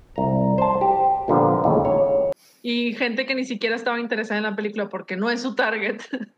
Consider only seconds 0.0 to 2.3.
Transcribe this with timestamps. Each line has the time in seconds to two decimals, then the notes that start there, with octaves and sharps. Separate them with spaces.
0.16 C2 A#5
0.58 C5 A5
0.81 G4
1.28 A#2 D3 F3 B3
1.64 D#2 A2 C#3
1.85 C#5